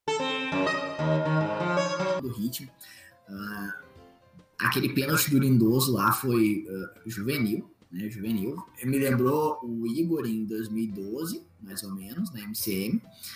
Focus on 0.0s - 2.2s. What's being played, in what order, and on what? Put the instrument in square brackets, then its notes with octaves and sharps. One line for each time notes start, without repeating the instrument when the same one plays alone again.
[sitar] A4
C4
F#2
D#5
D#2
D#3
G#2
F3
C#5
F#3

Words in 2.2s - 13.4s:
do ritmo. Uh, aquele pênalti do Lindoso lá foi uh, juvenil, né? Juvenil. Me lembrou o Igor em 2012, mais ou menos, na MCM.